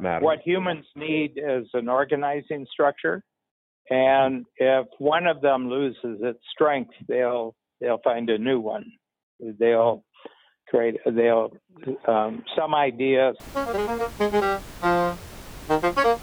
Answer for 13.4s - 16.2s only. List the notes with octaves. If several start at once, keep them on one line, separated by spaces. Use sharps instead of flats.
C#4
A#3
G3
G#3
A#3
A#3
G#3
G#3
G3
F3
D#3
F3
C#4
A#3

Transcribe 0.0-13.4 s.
what humans need is an organizing structure. And if one of them loses its strength, they'll they'll find a new one. They'll create they'll um, some idea,